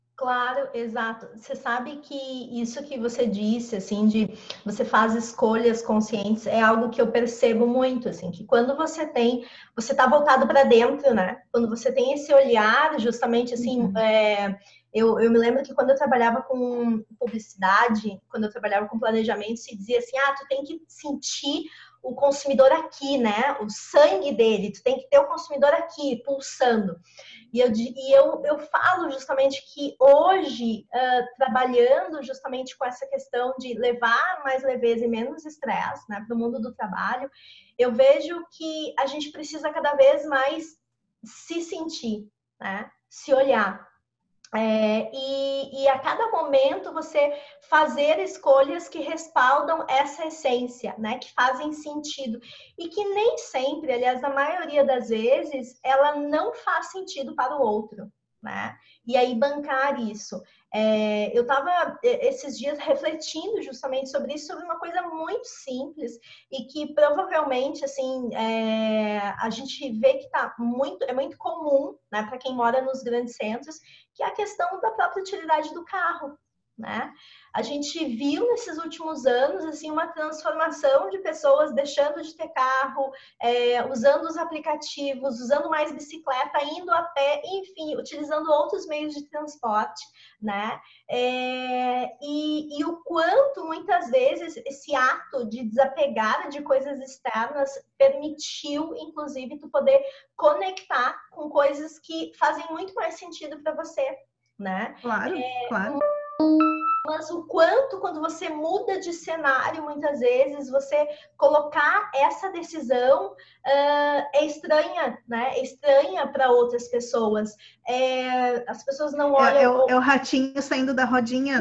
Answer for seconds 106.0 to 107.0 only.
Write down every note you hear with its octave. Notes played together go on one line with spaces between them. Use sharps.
D5
D#4
E6